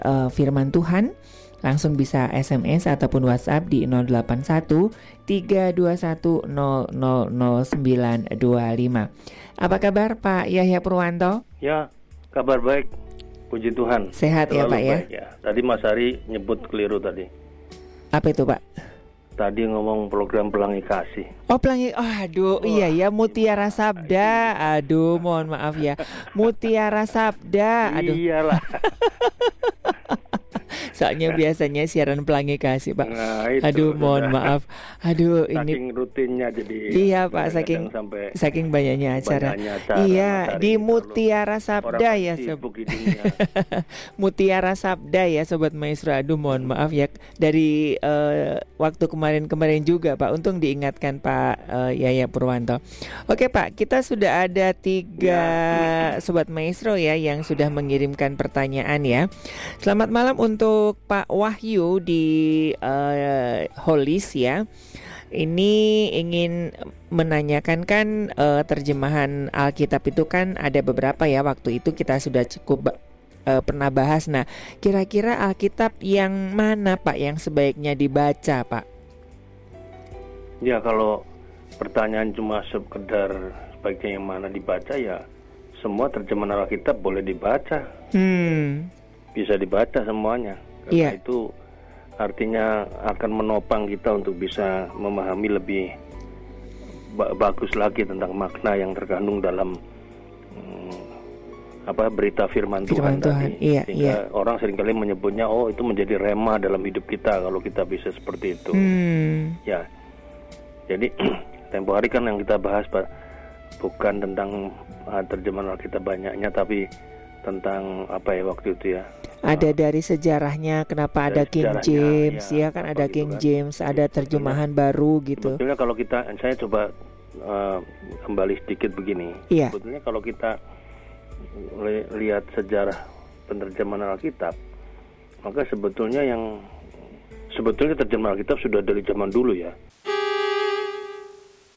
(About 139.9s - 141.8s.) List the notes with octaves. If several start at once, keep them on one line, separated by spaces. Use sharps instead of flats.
G4 G#4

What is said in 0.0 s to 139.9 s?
uh, firman Tuhan Langsung bisa SMS ataupun WhatsApp di 081 321 000925. Apa kabar Pak Yahya Purwanto? Ya, kabar baik. Puji Tuhan. Sehat ya Pak ya? ya? Tadi Mas Ari nyebut keliru tadi. Apa itu Pak? Tadi ngomong program Pelangi Kasih. Oh Pelangi, oh aduh oh, iya ya Mutiara Sabda. Aduh mohon maaf ya. Mutiara Sabda. Aduh. Iyalah. Soalnya biasanya siaran pelangi kasih Pak. Nah, itu, Aduh mohon maaf. Aduh saking ini rutinnya jadi. Iya Pak saking sampai saking banyaknya acara. Banyaknya acara iya di Mutiara Sabda ya sob. Mutiara Sabda ya sobat maestro. Aduh mohon maaf ya dari uh, waktu kemarin-kemarin juga Pak. Untung diingatkan Pak uh, Yaya Purwanto. Oke Pak kita sudah ada tiga ya. sobat maestro ya yang sudah mengirimkan pertanyaan ya. Selamat malam untuk untuk Pak Wahyu di uh, Holis ya. Ini ingin menanyakan kan uh, terjemahan Alkitab itu kan ada beberapa ya waktu itu kita sudah cukup uh, pernah bahas. Nah, kira-kira Alkitab yang mana Pak yang sebaiknya dibaca, Pak? Ya, kalau pertanyaan cuma sekedar sebaiknya yang mana dibaca ya semua terjemahan Alkitab boleh dibaca. Hmm. Bisa dibaca semuanya. Karena yeah. itu artinya akan menopang kita untuk bisa memahami lebih ba bagus lagi tentang makna yang terkandung dalam hmm, apa berita firman, firman Tuhan, Tuhan tadi. Iya, Sehingga iya. orang sering kali menyebutnya oh itu menjadi rema dalam hidup kita kalau kita bisa seperti itu. Hmm. Ya. Jadi tempo hari kan yang kita bahas Pak bukan tentang uh, terjemahan kita banyaknya tapi tentang apa ya waktu itu ya? Ada dari sejarahnya kenapa ada King James ya, ya kan? Ada King kan. James ada terjemahan sebetulnya, baru gitu. Sebetulnya kalau kita saya coba uh, kembali sedikit begini. Ya. sebetulnya kalau kita li lihat sejarah penerjemahan Alkitab maka sebetulnya yang sebetulnya terjemahan Alkitab sudah dari zaman dulu ya.